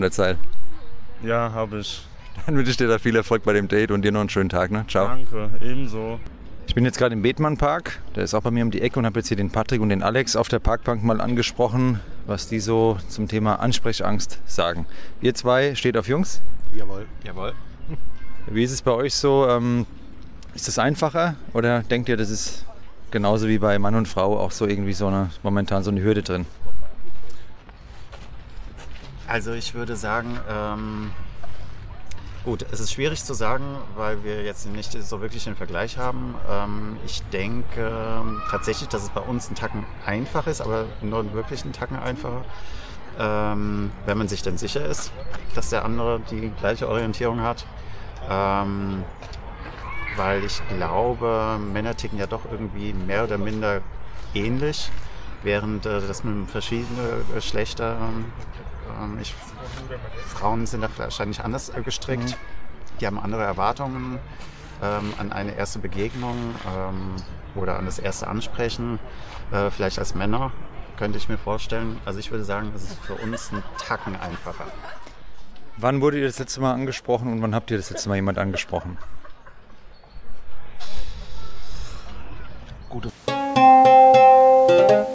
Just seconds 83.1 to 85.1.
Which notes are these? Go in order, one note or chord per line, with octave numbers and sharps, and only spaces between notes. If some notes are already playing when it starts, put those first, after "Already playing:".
C#4
C4
C4
C4
F3
G3
G#3